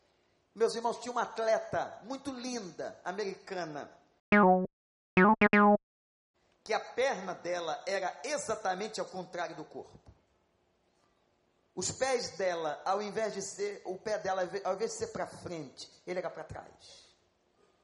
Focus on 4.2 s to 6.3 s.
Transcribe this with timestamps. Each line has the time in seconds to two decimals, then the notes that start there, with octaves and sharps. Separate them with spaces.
4.32 G#3
4.43 F#3
5.17 F#3
5.24 G#3
5.29 A3
5.41 G#3
5.53 G#3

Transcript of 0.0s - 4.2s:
Meus irmãos, tinha uma atleta muito linda, americana,